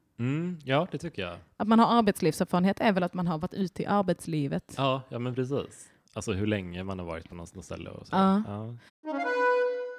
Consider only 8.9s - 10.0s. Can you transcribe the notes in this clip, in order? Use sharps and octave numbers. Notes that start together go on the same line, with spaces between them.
D#4
C#4
F5
B4